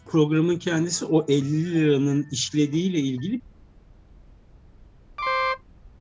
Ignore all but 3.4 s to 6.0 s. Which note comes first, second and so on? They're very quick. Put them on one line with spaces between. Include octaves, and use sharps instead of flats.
D6 C6 C5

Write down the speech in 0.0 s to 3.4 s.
Programın kendisi o 50 liranın işlediğiyle ilgili